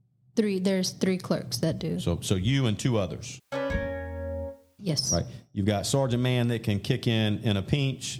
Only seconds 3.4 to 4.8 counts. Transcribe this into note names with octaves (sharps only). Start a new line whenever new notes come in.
C#4 D4 B4
E2 A#3 C#4 A#4